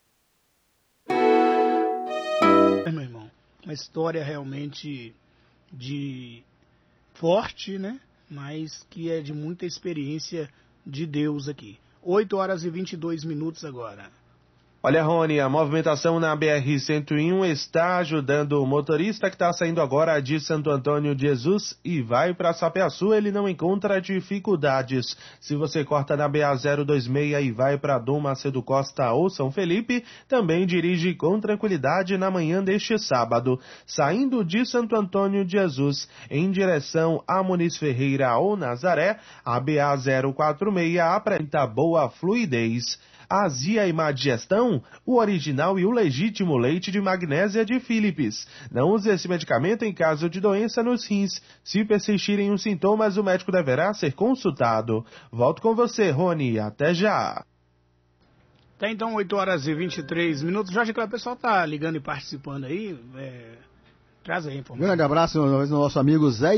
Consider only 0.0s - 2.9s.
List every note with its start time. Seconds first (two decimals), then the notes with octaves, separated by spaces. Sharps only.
1.10 B3 E4 F#4 A4
2.09 D#5
2.42 G2 E4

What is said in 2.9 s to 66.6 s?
meu irmão? Uma história realmente de forte, né? Mas que é de muita experiência de Deus aqui. 8 horas e 22 minutos agora. Olha, Rony, a movimentação na BR-101 está ajudando o motorista que está saindo agora de Santo Antônio de Jesus e vai para Sapeaçu, ele não encontra dificuldades. Se você corta na BA-026 e vai para Dom Macedo Costa ou São Felipe, também dirige com tranquilidade na manhã deste sábado. Saindo de Santo Antônio de Jesus em direção a Muniz Ferreira ou Nazaré, a BA-046 apresenta boa fluidez azia e má digestão, o original e o legítimo leite de magnésia de Philips. Não use esse medicamento em caso de doença nos rins. Se persistirem os sintomas, o médico deverá ser consultado. Volto com você, Rony. Até já. Tá então 8 horas e 23 minutos. Jorge, o pessoal tá ligando e participando aí. É... Traz grande abraço nosso amigo Zé